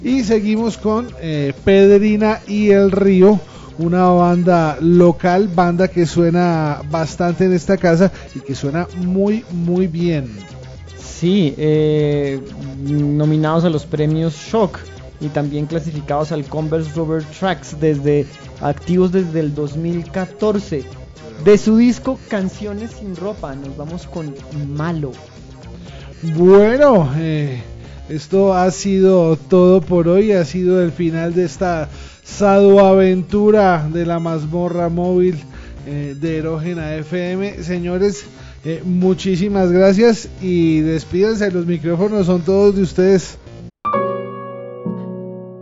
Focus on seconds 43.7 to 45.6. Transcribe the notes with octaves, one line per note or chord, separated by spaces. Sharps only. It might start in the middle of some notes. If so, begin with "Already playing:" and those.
D6
B2 G3 B3 C#5 C#6
B2 F#3 A3